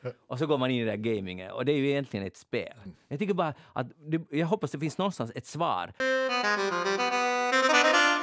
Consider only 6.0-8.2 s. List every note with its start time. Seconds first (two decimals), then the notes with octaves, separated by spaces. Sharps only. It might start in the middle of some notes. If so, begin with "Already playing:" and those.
Already playing: C4
6.29 B3
6.43 G#3
6.57 G3
6.70 F3
6.84 G3
6.98 B3
7.11 B3
7.52 C4
7.62 C4
7.69 D#4
7.73 B3 D4
7.84 C4 D#4
7.93 D4 F4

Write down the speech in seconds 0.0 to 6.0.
Och så går man in i det där gamingen och det är ju egentligen ett spel. Jag tycker bara att det, jag hoppas det finns någonstans ett svar.